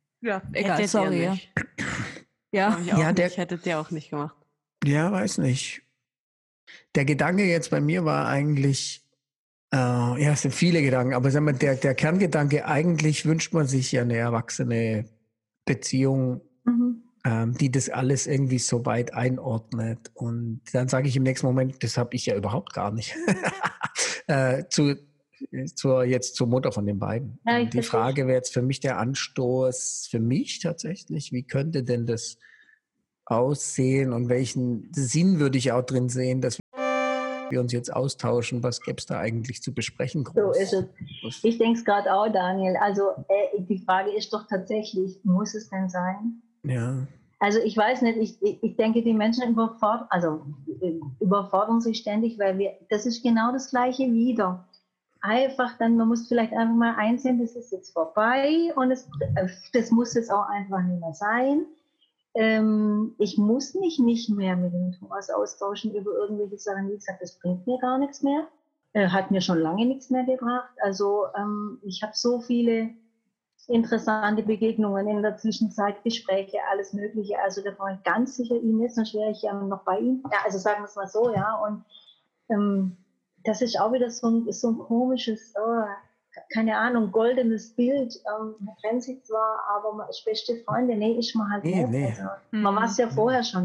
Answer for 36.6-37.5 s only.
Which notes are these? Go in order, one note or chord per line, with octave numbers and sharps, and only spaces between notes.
C4 D5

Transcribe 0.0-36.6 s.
Ja, egal, Hättet sorry. Ja, ja. ja der nicht, hättet ihr auch nicht gemacht. Ja, weiß nicht. Der Gedanke jetzt bei mir war eigentlich, äh, ja, es sind viele Gedanken, aber sag mal, der, der Kerngedanke, eigentlich wünscht man sich ja eine erwachsene Beziehung. Ähm, die das alles irgendwie so weit einordnet. Und dann sage ich im nächsten Moment, das habe ich ja überhaupt gar nicht. äh, zu, zur, jetzt zur Mutter von den beiden. Ja, die Frage wäre jetzt für mich der Anstoß, für mich tatsächlich, wie könnte denn das aussehen und welchen Sinn würde ich auch drin sehen, dass